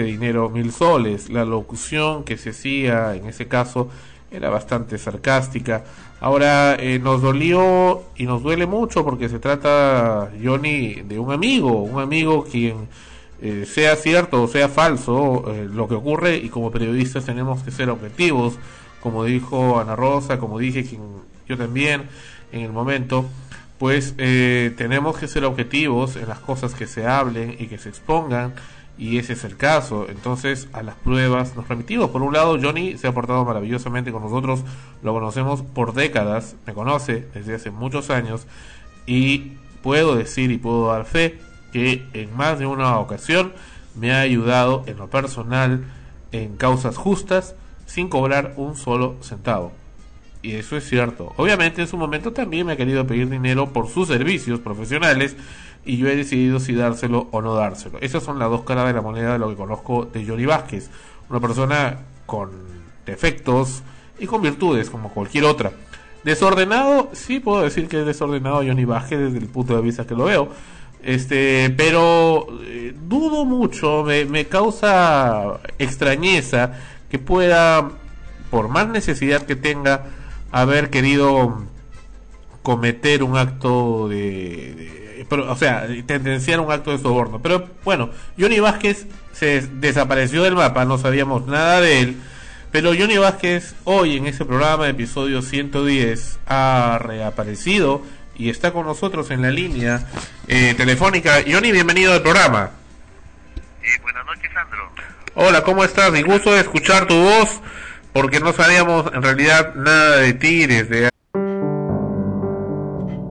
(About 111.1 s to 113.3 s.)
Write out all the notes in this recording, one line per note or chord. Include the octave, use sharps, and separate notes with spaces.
G3
D3
G#1
G2
G3
D3
B1